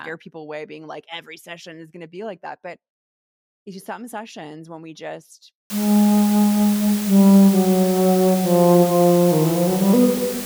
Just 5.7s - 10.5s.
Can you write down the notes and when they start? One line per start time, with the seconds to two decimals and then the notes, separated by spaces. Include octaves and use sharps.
5.71 G#3
7.06 G3
7.52 F#3
8.42 F3
8.88 F3
9.31 D#3
9.44 E3
9.55 F3
9.67 F#3
9.79 G3
9.93 B3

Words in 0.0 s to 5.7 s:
scare people away being like, every session is going to be like that. But it's just some sessions when we just,